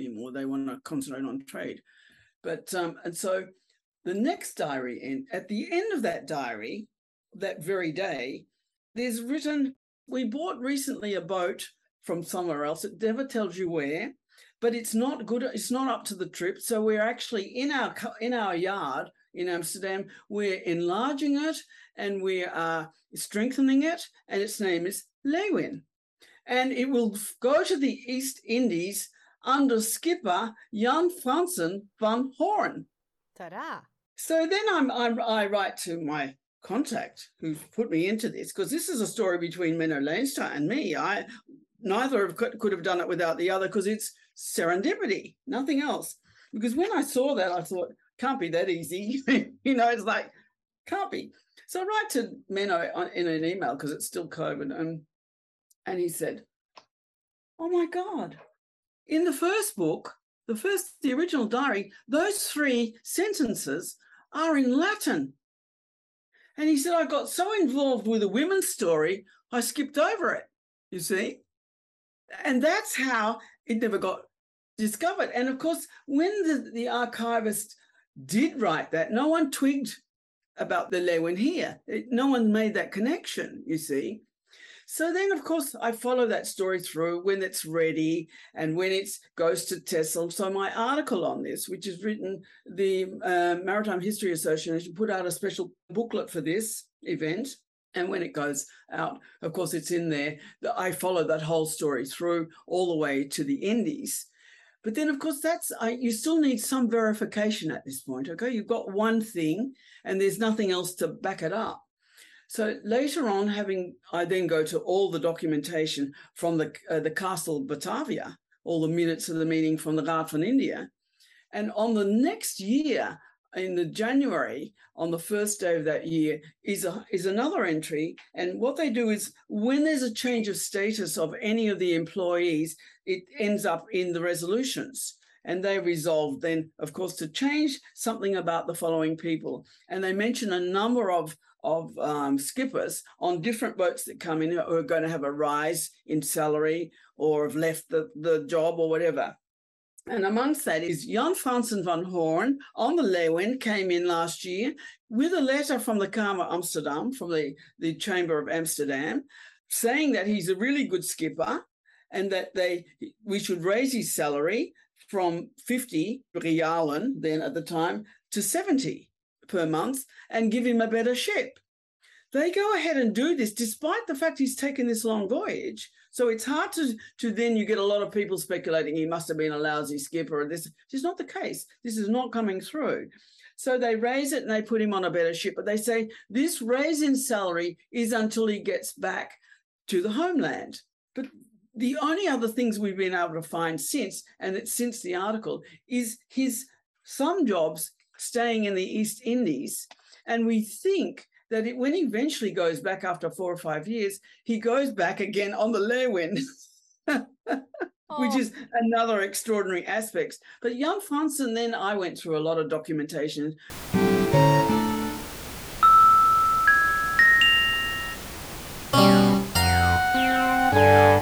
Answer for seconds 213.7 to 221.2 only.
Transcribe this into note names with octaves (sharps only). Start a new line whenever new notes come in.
A2 D3 F#3 G3 C4 G4
D3 C#4 C5 C#5 A#5
A3 D4 A4
E6
G#6
A#6
F7
B2 G3 C#4
F2 F5 F#5 A#5
C4
G2 D3 G#5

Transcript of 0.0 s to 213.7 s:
anymore. They want to concentrate on trade. But um, and so the next diary, in at the end of that diary, that very day, there's written, "We bought recently a boat from somewhere else. It never tells you where." But it's not good it's not up to the trip so we're actually in our in our yard in Amsterdam. We're enlarging it and we are strengthening it, and its name is Leeuwin. And it will go to the East Indies under skipper Jan Fransen van Hoorn. Ta-da. So then I'm, I'm, i write to my contact who put me into this because this is a story between Menno Leenstra and me. I neither of could, could have done it without the other because it's serendipity, nothing else. Because when I saw that, I thought, can't be that easy. you know, it's like, can't be. So I write to Menno in an email because it's still COVID. And, and he said, Oh my God, in the first book, the first, the original diary, those three sentences are in Latin. And he said, I got so involved with the women's story, I skipped over it, you see? And that's how it never got discovered. And of course, when the, the archivist did write that, no one twigged about the Leeuwin here. It, no one made that connection, you see. So then, of course, I follow that story through when it's ready and when it goes to Texel. So my article on this, which is written, the uh, Maritime History Association put out a special booklet for this event. And when it goes out, of course, it's in there. I follow that whole story through all the way to the Indies. But then, of course, that's I, you still need some verification at this point. Okay, you've got one thing, and there's nothing else to back it up. So later on, having I then go to all the documentation from the uh, the Castle Batavia, all the minutes of the meeting from the Raad van India, and on the next year, in the January, on the first day of that year, is a, is another entry. And what they do is when there's a change of status of any of the employees, it ends up in the resolutions and they resolved then, of course, to change something about the following people. And they mention a number of of um, skippers on different boats that come in who are going to have a rise in salary or have left the, the job or whatever. And amongst that is Jan Fransen van Hoorn on the Leeuwin came in last year with a letter from the Kamer Amsterdam, from the, the Chamber of Amsterdam, saying that he's a really good skipper and that they we should raise his salary from 50 realen then at the time to 70 per month and give him a better ship. They go ahead and do this despite the fact he's taken this long voyage. So it's hard to, to then you get a lot of people speculating he must have been a lousy skipper. And this, is not the case. This is not coming through. So they raise it and they put him on a better ship. But they say this raise in salary is until he gets back to the homeland. But the only other things we've been able to find since, and it's since the article, is his some jobs staying in the East Indies. And we think that it, when he eventually goes back after four or five years, he goes back again on the Leeuwin. which is another extraordinary aspect. But Jan Fransen, then I went through a lot of documentation